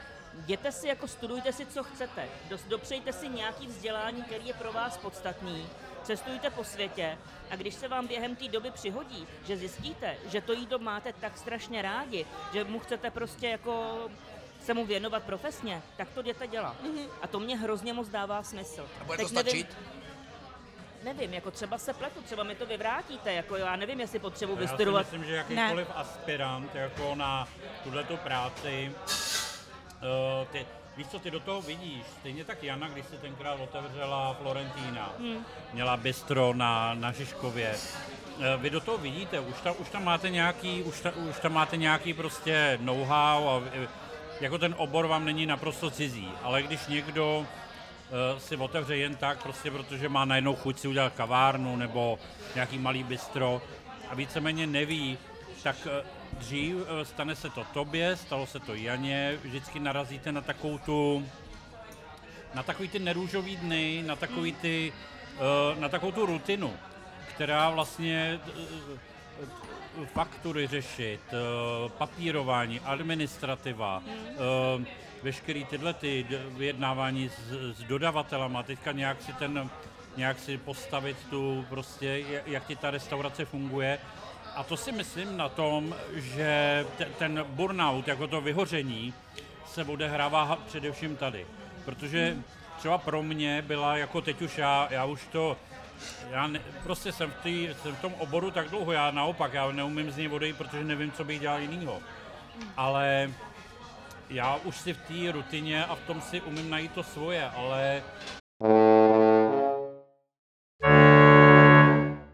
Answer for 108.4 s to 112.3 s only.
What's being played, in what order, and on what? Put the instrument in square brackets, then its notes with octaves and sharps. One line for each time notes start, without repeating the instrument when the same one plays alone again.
[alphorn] A2
A2
C#3
[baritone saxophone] D2 [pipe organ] D3 C#5